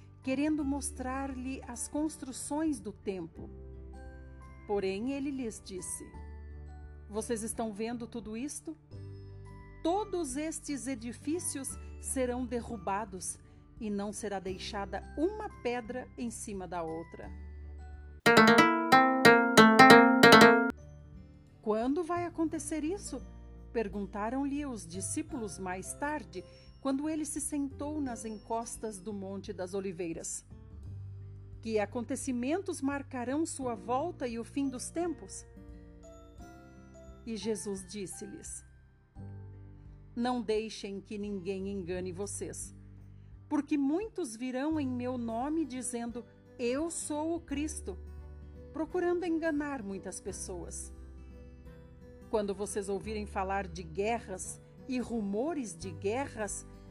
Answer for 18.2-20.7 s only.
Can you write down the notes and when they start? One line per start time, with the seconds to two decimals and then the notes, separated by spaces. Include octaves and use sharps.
18.26 A#3
18.37 A3
18.47 A#3
18.58 E4
18.92 C4
19.25 A#3
19.57 A3
19.79 C4
19.90 A#3
20.23 A#3
20.32 A3
20.41 A#3